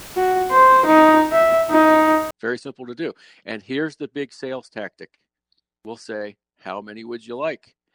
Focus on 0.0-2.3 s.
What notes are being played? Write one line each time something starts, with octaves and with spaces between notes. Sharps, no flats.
F#4
C5
D#4
E5
D#4